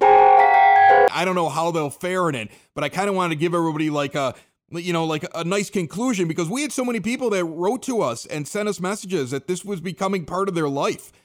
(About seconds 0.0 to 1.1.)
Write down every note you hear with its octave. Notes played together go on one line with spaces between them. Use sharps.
G4 G#4 C5 G5 G#5 A#5
F#5
F5 F#5 A#5 B6
G5
G#6
G#4 B4 C5 F5 F#5